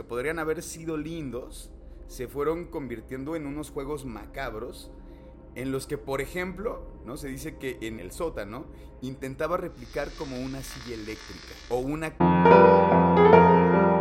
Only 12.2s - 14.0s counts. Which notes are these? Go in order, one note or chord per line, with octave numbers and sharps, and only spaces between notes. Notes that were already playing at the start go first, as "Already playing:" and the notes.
Already playing: F2 D#3
A#4
G3 B4
F2
G#4
A4
F2 A#4
G3